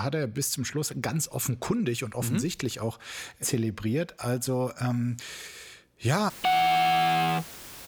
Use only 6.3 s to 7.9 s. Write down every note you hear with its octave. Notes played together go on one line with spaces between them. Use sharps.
E3 F#5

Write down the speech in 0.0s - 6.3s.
hat er bis zum Schluss ganz offenkundig und mhm. offensichtlich mhm. auch zelebriert. Also ähm, ja,